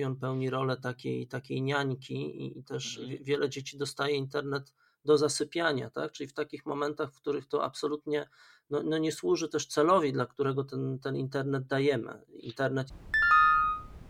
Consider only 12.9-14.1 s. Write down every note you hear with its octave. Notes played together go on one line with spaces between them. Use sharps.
A6
F6
D#6